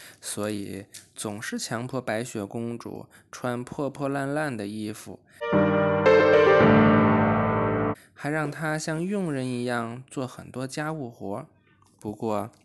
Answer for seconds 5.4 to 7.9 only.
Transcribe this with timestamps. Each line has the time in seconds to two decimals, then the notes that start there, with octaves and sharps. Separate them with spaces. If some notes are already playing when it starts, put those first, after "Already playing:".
Already playing: A#4 D5
5.52 G2 D#3 G3
6.06 A4 C5
6.20 A4 C5
6.33 A#4 D5
6.47 G4
6.60 A1 G2 D3 A3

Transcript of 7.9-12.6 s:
还让她像佣人一样做很多家务活。不过，